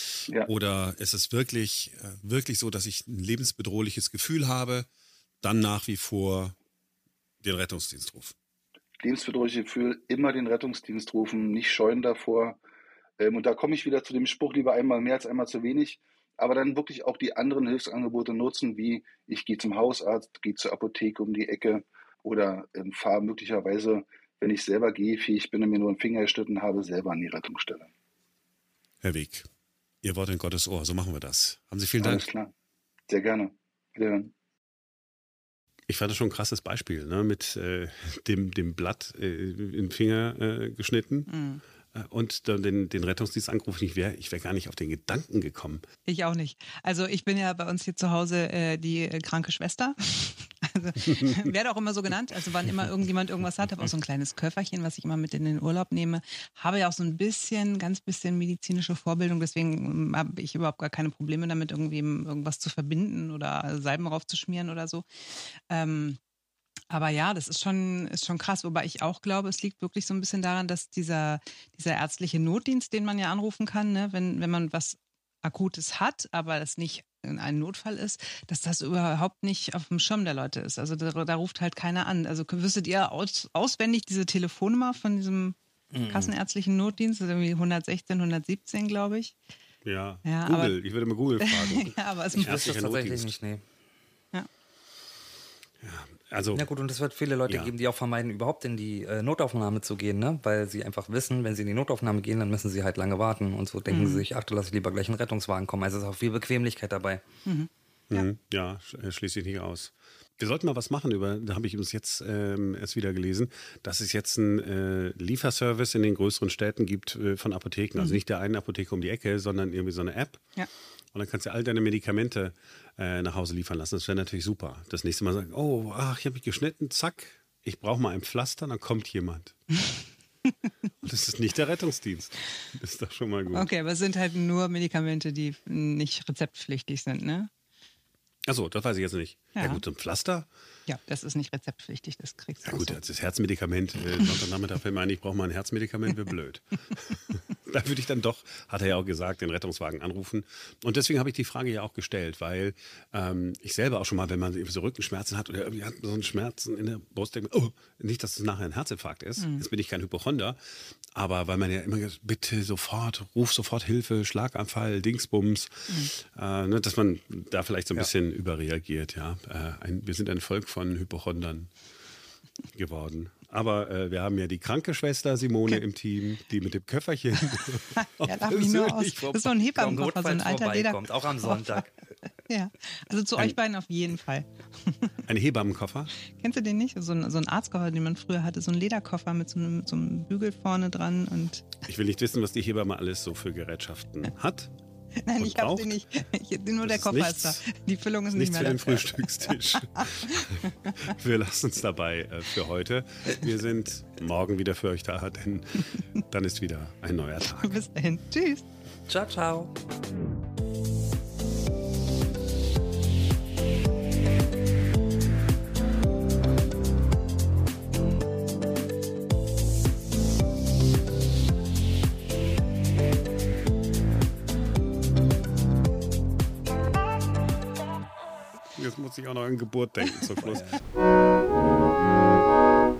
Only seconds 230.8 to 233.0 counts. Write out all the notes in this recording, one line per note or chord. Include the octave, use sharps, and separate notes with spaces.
B2 F#3 D#4 F#4 B4
D#2 C#3 B3 D#4 G#4
G#4
G#4 C#5
G#2 F#3 C#4
B2 B3 D#4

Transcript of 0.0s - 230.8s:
Ja. Oder ist es wirklich, äh, wirklich so, dass ich ein lebensbedrohliches Gefühl habe, dann nach wie vor den Rettungsdienst rufen? Lebensbedrohliches Gefühl, immer den Rettungsdienst rufen, nicht scheuen davor. Ähm, und da komme ich wieder zu dem Spruch, lieber einmal mehr als einmal zu wenig aber dann wirklich auch die anderen Hilfsangebote nutzen, wie ich gehe zum Hausarzt, gehe zur Apotheke um die Ecke, oder ähm, fahre möglicherweise, wenn ich selber gehfähig bin und mir nur einen Finger geschnitten habe, selber an die Rettungsstelle. Herr Weg, Ihr Wort in Gottes Ohr, so machen wir das. Haben Sie vielen Dank. Alles klar. Sehr gerne. Wiederhören. Ich fand das schon ein krasses Beispiel, ne? mit äh, dem, dem Blatt äh, in den Finger äh, geschnitten. Mhm und dann den, den Rettungsdienst angerufen. Ich wäre ich wär gar nicht auf den Gedanken gekommen. Ich auch nicht. Also ich bin ja bei uns hier zu Hause äh, die äh, kranke Schwester. Also, werde auch immer so genannt. Also wann immer irgendjemand irgendwas hat, habe auch so ein kleines Köfferchen, was ich immer mit in den Urlaub nehme. Habe ja auch so ein bisschen, ganz bisschen medizinische Vorbildung. Deswegen habe ich überhaupt gar keine Probleme damit, irgendwie irgendwas zu verbinden oder Salben raufzuschmieren oder so. Ähm, aber ja, das ist schon, ist schon krass. Wobei ich auch glaube, es liegt wirklich so ein bisschen daran, dass dieser, dieser ärztliche Notdienst, den man ja anrufen kann, ne, wenn, wenn man was Akutes hat, aber es nicht ein Notfall ist, dass das überhaupt nicht auf dem Schirm der Leute ist. Also da, da ruft halt keiner an. Also wüsstet ihr aus, auswendig diese Telefonnummer von diesem mhm. kassenärztlichen Notdienst? Das ist irgendwie 116, 117, glaube ich. Ja, ja Google. Aber, ich würde mal Google fragen. ja, aber es ich wüsste das tatsächlich nicht, nee. Ja. Also. Na gut, und es wird viele Leute ja. geben, die auch vermeiden, überhaupt in die äh, Notaufnahme zu gehen, ne? Weil sie einfach wissen, wenn sie in die Notaufnahme gehen, dann müssen sie halt lange warten. Und so denken mhm. sie sich, ach, du lass ich lieber gleich einen Rettungswagen kommen. Also es ist auch viel Bequemlichkeit dabei. Mhm. Ja, mhm. ja äh, schließe ich nicht aus. Wir sollten mal was machen über, da habe ich uns jetzt ähm, erst wieder gelesen, dass es jetzt einen äh, Lieferservice in den größeren Städten gibt äh, von Apotheken. Also mhm. Also nicht der einen Apotheke um die Ecke, sondern irgendwie so eine App. Ja Und dann kannst du all deine Medikamente äh, nach Hause liefern lassen. Das wäre natürlich super. Das nächste Mal sagen, oh, ach, ich habe mich geschnitten, zack, ich brauche mal ein Pflaster, dann kommt jemand. Und das ist nicht der Rettungsdienst. Das ist doch schon mal gut. Okay, aber es sind halt nur Medikamente, die nicht rezeptpflichtig sind, ne? Achso, das weiß ich jetzt nicht. Ja, ja gut, so ein Pflaster. Ja, das ist nicht rezeptpflichtig, das kriegst du. Ja gut, so. das Herzmedikament, äh, Sonntagnachmittag, wenn man ich brauche mal ein Herzmedikament, wäre blöd. da würde ich dann doch, hat er ja auch gesagt, den Rettungswagen anrufen. Und deswegen habe ich die Frage ja auch gestellt, weil ähm, ich selber auch schon mal, wenn man so Rückenschmerzen hat oder irgendwie hat so einen Schmerzen in der Brust, denke, oh, nicht, dass es nachher ein Herzinfarkt ist. Mhm. Jetzt bin ich kein Hypochonder. Aber weil man ja immer gesagt, bitte sofort, ruf sofort Hilfe, Schlaganfall, Dingsbums, mhm. äh, ne, dass man da vielleicht so ein ja. bisschen überreagiert, ja. Äh, ein, wir sind ein Volk von Hypochondern geworden. Aber äh, wir haben ja die kranke Schwester Simone okay. im Team, die mit dem Köfferchen. ja, darf mich nur aus. Das ist so ein Hebammenkoffer, so ein alter Leder. Kommt, auch am Sonntag. ja, also zu ein, euch beiden auf jeden Fall. ein Hebammenkoffer? Kennst du den nicht? So ein, so ein Arztkoffer, den man früher hatte, so ein Lederkoffer mit so einem, so einem Bügel vorne dran. Und ich will nicht wissen, was die Hebamme alles so für Gerätschaften hat. Nein, ich habe sie nicht. Ich, nur das der Koffer nichts, ist da. Die Füllung ist nicht mehr da. Nichts für den Frühstückstisch. wir lassen uns dabei äh, für heute. Wir sind morgen wieder für euch da, denn dann ist wieder ein neuer Tag. Bis dahin. Tschüss. Ciao, ciao. Muss ich auch noch an Geburt denken zum Schluss.